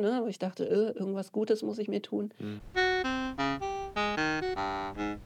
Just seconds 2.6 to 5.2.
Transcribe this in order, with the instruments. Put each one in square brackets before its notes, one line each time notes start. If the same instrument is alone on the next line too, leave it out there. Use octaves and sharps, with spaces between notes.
[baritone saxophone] F#4
C4
C#3
G4
G#3
D#3
F#4
G2
G#2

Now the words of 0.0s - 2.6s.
Ne? Ich dachte, äh, irgendwas Gutes muss ich mir tun. Mhm.